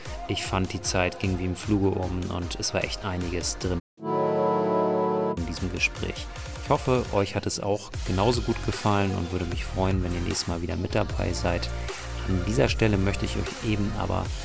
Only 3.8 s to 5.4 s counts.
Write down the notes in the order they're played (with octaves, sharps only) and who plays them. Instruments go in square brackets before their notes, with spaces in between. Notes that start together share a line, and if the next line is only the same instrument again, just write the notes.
[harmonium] A2 D#3 F#3 A3 E4